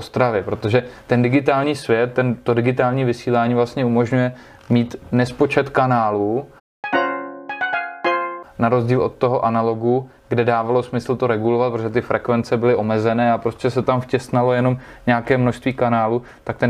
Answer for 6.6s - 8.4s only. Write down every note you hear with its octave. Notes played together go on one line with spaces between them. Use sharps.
G#5
C#4 F4 C5 F#5 A#5
G#5
F#5
F5 G#5
F4 C5 G#5 C6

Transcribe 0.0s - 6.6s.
Ostravě, protože ten digitální svět, ten, to digitální vysílání vlastně umožňuje mít nespočet kanálů,